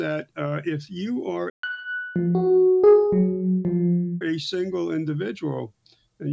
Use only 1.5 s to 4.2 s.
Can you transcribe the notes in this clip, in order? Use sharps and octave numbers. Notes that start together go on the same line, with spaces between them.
F#6
F3
F#4
G#4
F#3
F3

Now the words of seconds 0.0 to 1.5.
that uh, if you are